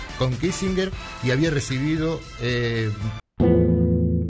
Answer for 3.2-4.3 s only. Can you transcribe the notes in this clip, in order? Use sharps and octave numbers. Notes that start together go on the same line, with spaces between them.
E2 A2 F3 B3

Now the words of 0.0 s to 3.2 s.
con Kissinger y había recibido eh,